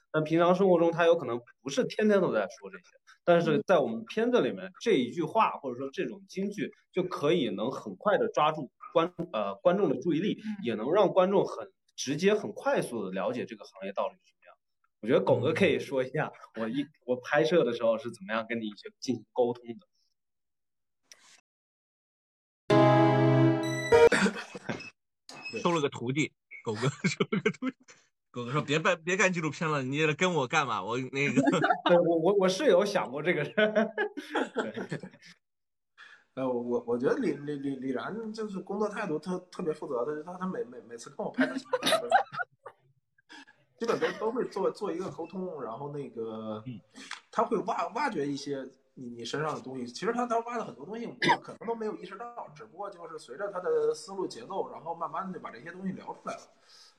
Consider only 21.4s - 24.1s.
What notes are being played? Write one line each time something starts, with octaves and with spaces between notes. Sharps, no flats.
C3 G#3 E4
B6
A#4 D#5 F#5 G#6